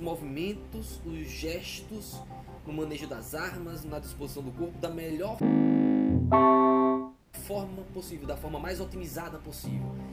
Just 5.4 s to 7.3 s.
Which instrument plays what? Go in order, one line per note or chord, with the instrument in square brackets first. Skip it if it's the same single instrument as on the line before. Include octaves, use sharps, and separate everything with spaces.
[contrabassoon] G#1 [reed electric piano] D#3 G#3 A#3
[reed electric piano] F2 B2
[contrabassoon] C3 [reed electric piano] E5 A5 C#6